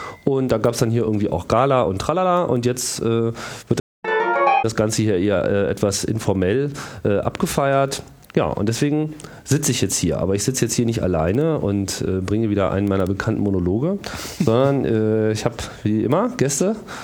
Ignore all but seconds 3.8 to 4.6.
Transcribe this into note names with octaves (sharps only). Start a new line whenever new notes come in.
A4 B4
F4 A#4
G#4 C#5
G#4 G5 G#5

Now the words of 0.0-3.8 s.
Und da gab es dann hier irgendwie auch Gala und Tralala und jetzt äh, wird